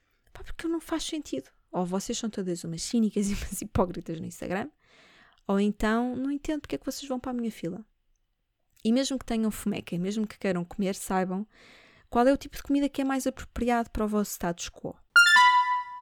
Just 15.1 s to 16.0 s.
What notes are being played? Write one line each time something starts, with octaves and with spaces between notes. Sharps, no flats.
F6
A6
B5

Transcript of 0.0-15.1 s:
Pá, porque não faz sentido. Ou vocês são todas umas cínicas e umas hipócritas no Instagram, ou então não entendo porque é que vocês vão para a minha fila. E mesmo que tenham fomeca, mesmo que queiram comer, saibam qual é o tipo de comida que é mais apropriado para o vosso status quo,